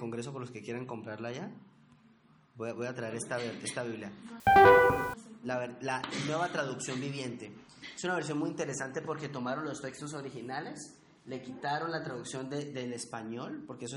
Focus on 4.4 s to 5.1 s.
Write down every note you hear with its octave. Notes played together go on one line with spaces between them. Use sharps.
G5
G4
B4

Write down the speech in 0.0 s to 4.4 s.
Congreso por los que quieran comprarla ya. Voy a, voy a traer esta, esta Biblia.